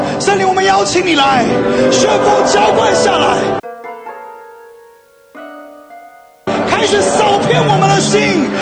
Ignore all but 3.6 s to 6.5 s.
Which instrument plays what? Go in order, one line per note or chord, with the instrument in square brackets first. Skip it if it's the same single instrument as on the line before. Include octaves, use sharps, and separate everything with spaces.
[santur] A#3 A#4 [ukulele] B4
[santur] A4 B4 [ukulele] F5 A#5
[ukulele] G#4 A5 [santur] A#4 C#5
[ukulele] D4 E5 [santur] D#5 F#5
[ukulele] F5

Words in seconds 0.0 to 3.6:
圣灵我们邀请你来，旋风浇灌下来，